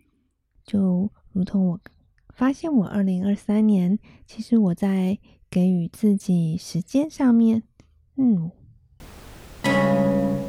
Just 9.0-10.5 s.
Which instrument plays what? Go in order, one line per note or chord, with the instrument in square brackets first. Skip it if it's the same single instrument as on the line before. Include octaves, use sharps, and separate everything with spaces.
[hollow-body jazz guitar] C#2 G2 C#3 [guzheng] C#4 B5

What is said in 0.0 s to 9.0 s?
就如同我发现，我二零二三年，其实我在给予自己时间上面。嗯，